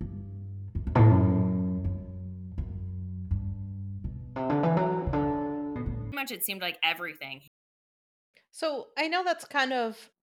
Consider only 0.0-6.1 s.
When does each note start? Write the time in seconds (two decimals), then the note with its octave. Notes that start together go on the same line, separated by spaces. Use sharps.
0.01 G2
0.75 F#2
0.87 F#2
0.95 B2
0.98 A2
1.11 F#2
1.84 F#2
2.58 F#2
3.31 G2
4.04 B2
4.36 C3
4.50 D3
4.63 E3
4.77 F#3
5.06 C3
5.13 D3
5.75 B2
5.86 A2